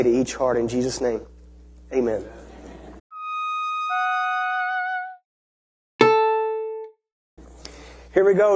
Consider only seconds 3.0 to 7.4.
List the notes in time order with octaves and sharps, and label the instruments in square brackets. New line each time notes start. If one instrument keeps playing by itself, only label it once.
[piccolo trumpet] D#6
[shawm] F#5
[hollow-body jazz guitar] A4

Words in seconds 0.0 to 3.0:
to each heart in Jesus' name. Amen.